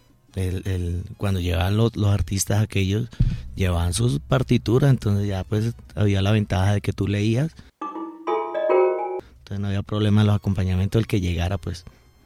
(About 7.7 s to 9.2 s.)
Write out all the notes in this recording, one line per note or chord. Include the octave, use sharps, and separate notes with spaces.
D#4 D6
E4
F4 G#4 A4 E5 G#5 C6
D5 D#5
F4 F#4 G#4 A#4 C5 G5
G#5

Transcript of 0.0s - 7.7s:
el, el- cuando llegaban los, los artistas aquellos, llevaban sus partituras, entonces ya pues había la ventaja de que tú leías,